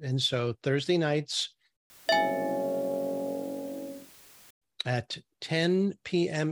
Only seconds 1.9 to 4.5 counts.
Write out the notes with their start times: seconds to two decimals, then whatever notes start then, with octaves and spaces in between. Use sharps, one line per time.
2.09 F#1 C2 C#4 E5 G#5